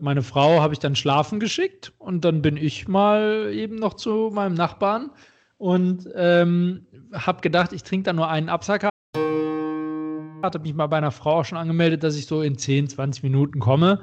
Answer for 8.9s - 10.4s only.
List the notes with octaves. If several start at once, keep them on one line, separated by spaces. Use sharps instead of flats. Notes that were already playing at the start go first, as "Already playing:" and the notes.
D#3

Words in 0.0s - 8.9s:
meine Frau habe ich dann schlafen geschickt. Und dann bin ich mal eben noch zu meinem Nachbarn und ähm, habe gedacht, ich trinke da nur einen Absacker.